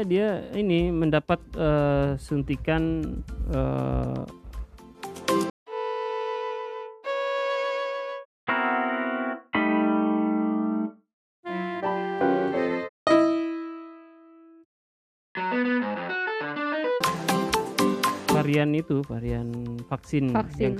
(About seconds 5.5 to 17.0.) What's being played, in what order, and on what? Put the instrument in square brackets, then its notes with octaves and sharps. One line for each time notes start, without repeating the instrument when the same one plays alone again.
[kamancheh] A4 B4
B4 C#5
[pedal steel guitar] B3 C4 E4 F#4 A#4
G3 A3 D#4 B5
[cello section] F#3 E4 [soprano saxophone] F4
[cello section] F4 [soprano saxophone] G4 [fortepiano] D5 A5 B5
[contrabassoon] F#2 [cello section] D#3 C#4 [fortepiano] F4 B4 G5
[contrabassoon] F2 [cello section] A4 C5 D#5 [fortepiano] C#5
[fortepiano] E4 D#5
[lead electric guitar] F#3
B3
B3
G#2
F2
F#4
A4
D3
D4
D#4
B4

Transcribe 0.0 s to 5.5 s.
dia ini mendapat eh, suntikan eh,